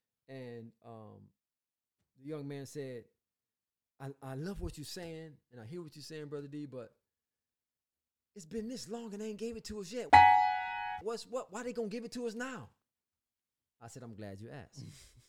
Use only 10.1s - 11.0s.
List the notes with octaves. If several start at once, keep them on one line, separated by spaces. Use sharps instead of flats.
F#5 G#5 A#5 B6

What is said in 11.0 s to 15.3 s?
What's what? Why they gonna give it to us now? I said, I'm glad you asked.